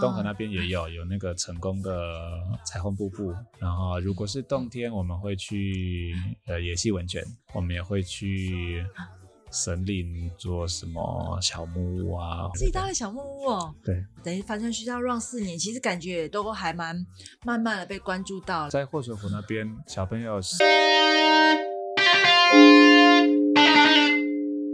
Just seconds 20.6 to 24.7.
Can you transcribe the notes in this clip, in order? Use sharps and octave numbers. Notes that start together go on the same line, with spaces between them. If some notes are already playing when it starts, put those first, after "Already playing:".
Already playing: D#4 G4 D5 F5
G4
F4
G4
F4
D4 G#4 C5
D4
D#4
D4
D#4
D4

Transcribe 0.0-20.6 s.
东河那边也有有那个成功的彩虹瀑布。然后如果是冬天，我们会去呃野溪温泉，我们也会去森林做什么小木屋啊，自己搭的小木屋哦。对。等于帆船学校 run 四年，其实感觉也都还蛮 慢慢的被关注到了，在霍水湖那边，小朋友